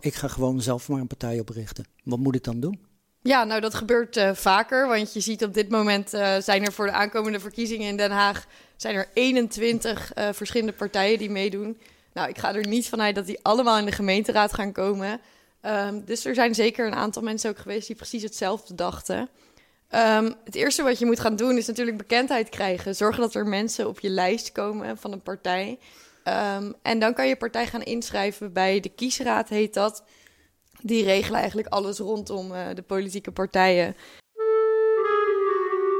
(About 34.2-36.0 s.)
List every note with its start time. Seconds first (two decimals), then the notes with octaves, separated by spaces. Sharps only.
34.38 A4
34.96 G4
35.04 G#4
35.26 G4
35.48 F#4
35.70 G4